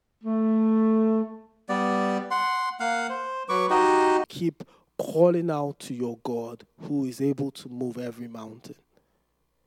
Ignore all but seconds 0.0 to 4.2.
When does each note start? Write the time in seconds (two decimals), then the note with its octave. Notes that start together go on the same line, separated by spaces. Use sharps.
0.24 A3
1.69 G3 B3 D5
2.31 F#5 C6
2.80 A#3 F5 F#5
3.09 C5
3.49 F#3 B4 C#6 D6
3.70 D#4 F#4 G4 D#5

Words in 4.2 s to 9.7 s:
Keep calling out to your God who is able to move every mountain.